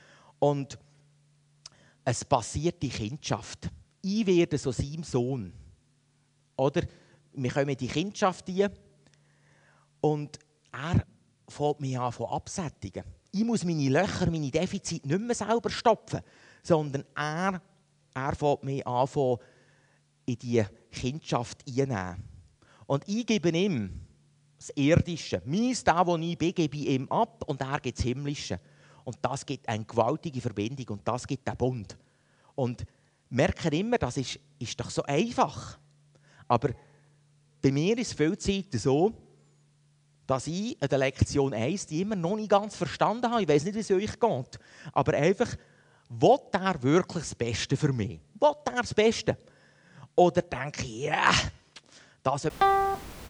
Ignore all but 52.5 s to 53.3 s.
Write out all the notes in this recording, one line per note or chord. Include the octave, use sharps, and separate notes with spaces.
G4